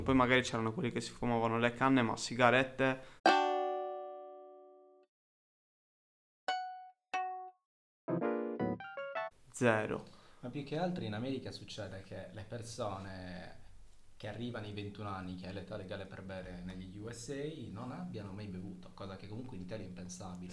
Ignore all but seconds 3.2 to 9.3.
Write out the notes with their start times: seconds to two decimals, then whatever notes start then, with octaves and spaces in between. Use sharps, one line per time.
3.26 D4 F#4 G5
6.48 F#5
7.14 F#4
8.08 C3 E3 F3 D#4 E4
8.21 A#3 D4 F4 G#4 A#4 B4
8.60 D#2 A2 D#3 F#3 B3 B5
8.80 G5 F6
8.97 C#5 F6
9.15 E5 F#5 A5 C#6